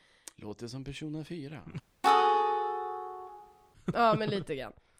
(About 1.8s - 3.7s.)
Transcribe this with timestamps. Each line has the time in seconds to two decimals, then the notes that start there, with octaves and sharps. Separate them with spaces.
2.04 F#4 G#4 A4 D#6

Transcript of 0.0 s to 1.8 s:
Låter som Persona 4.